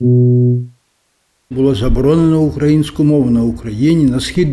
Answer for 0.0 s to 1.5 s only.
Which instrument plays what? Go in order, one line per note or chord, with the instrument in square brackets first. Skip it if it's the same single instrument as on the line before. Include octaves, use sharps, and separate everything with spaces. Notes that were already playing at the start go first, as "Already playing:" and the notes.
Already playing: [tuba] B2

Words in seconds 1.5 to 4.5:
було заборонено українську мову на Україні на схід